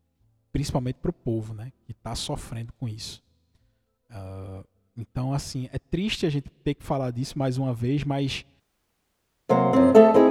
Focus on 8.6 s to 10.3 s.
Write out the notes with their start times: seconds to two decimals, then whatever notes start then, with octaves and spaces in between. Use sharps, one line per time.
9.49 C3 F#3 A#3 C5
9.73 F#2 F3 C4
9.95 A3 G#4 A4 E5
10.14 C4 D#4 E4 G#4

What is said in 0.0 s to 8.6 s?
Principalmente para o povo, né? Que está sofrendo com isso. Uh, então, assim, é triste a gente ter que falar disso mais uma vez, mas